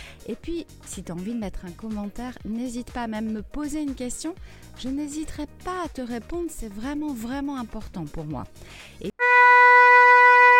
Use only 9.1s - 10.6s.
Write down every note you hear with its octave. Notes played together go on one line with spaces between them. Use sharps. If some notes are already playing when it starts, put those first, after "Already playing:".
B4